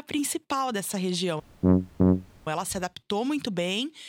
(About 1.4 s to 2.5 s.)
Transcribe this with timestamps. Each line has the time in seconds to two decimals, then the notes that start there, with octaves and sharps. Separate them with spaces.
1.64 F#2
2.00 F#2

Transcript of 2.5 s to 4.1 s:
Ela se adaptou muito bem,